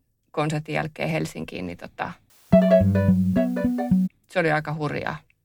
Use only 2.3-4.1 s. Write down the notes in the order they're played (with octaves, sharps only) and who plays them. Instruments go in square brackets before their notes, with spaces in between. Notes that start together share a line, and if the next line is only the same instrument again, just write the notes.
[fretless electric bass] F#3 [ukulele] E5
[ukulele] D5
C#5 E5
[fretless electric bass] G2
[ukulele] B4 D5
[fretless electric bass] F#3
[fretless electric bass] B3 [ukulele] C#5 E5
[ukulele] B4 D5
[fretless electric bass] B3
[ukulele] D5 F#5
[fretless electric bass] F#3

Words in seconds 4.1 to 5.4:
se oli aika hurjaa.